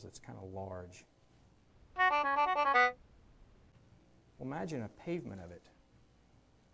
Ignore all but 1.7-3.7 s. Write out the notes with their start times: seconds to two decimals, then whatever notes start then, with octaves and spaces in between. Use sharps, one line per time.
1.99 F#4
2.11 D4
2.23 C#4
2.36 D4
2.46 F#4
2.55 D4
2.65 C#4
2.74 B3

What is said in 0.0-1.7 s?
It's kind of large.